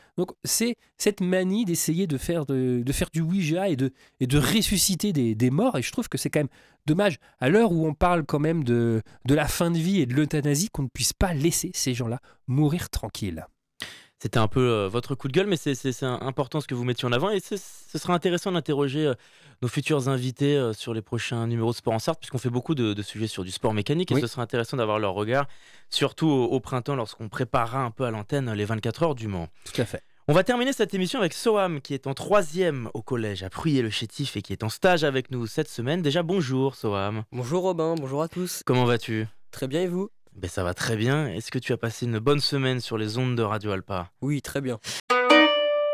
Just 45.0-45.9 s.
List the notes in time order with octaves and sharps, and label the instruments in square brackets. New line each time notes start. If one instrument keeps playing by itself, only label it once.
[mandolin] B3
D#4 D5